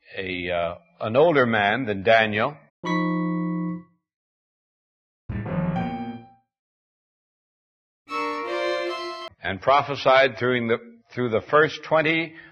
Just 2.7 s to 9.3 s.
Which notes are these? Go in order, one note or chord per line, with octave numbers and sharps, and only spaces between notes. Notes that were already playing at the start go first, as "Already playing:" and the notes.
F3 D#4 B5 C#6 B6
A2 G3
G1 F2 D#3 F#3 G3
A#2 A#3 B3 G5
D4 A#4 C#6 E6
F4 C5 D5
E5 C6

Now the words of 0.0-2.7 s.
a uh, an older man than Daniel